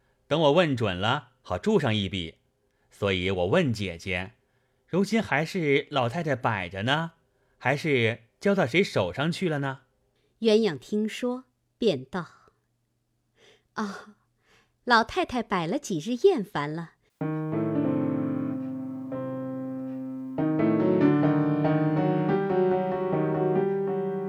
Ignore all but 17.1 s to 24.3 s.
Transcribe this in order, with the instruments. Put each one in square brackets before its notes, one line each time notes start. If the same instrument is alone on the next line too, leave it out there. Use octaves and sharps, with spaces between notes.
[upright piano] D#3
A2 A3
D4
C3 C4
C3 C4
D#3 D#4
A2 A3
F#3
D3 D4
D#3 D#4
D#3 D#4
F#3 F#4
G3 G4
F#3 F#4
F#3 F#4
F#3 F#4
D#3 D#4
F#3 F#4
G3 G4
F#3 F#4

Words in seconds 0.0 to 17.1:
等我问准了，好注上一笔。所以我问姐姐，如今还是老太太摆着呢，还是交到谁手上去了呢？鸳鸯听说，便道：“哦，老太太摆了几日厌烦了，